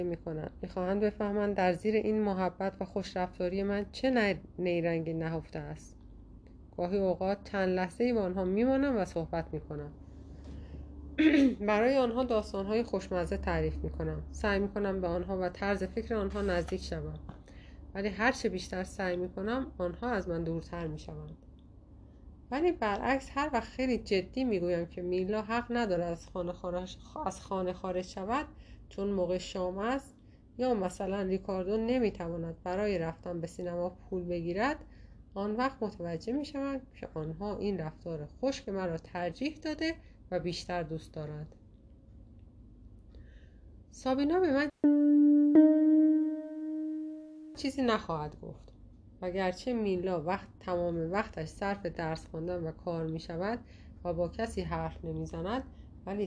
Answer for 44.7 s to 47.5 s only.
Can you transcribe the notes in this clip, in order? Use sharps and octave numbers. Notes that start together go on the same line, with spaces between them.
D4
D#4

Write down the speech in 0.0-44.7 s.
می کنند می‌خواهند بفهمند در زیر این محبت و خوشرفتاری من چه نیرنگی نهفته است. گاهی اوقات چند لحظه ای با آنها میمانم و صحبت می‌کنم. برای آنها داستانهای خوشمزه تعریف می‌کنم. سعی می‌کنم به آنها و طرز فکر آنها نزدیک شوم. ولی هرچه بیشتر سعی می‌کنم آنها از من دورتر می‌شوند. ولی برعکس هر وقت خیلی جدی می‌گویم که میلا حق نداره از خانه خارج, از خانه خارج شود چون موقع شام است یا مثلا ریکاردو نمی‌تواند برای رفتن به سینما پول بگیرد آن وقت متوجه می‌شوند که آنها این رفتار خشک مرا ترجیح داده و بیشتر دوست دارد. سابینا به من